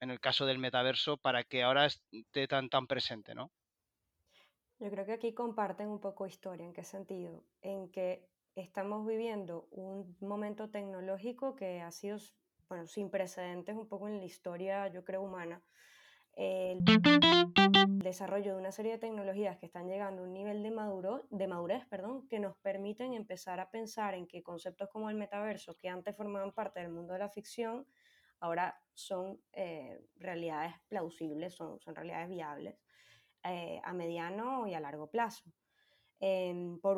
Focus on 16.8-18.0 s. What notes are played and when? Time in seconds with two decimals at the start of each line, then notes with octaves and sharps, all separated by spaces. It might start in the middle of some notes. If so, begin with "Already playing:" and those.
Already playing: F3
16.88 A3
17.06 D4
17.23 E4
17.32 F4
17.58 G3 G4
17.75 G4